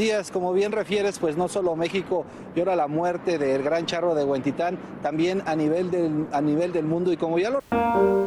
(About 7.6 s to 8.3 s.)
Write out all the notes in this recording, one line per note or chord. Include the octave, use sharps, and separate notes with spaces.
A#3
G3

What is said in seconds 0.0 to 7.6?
días. Como bien refieres, pues no solo México llora la muerte del gran charro de Huentitán, también a nivel del, a nivel del mundo. Y como ya lo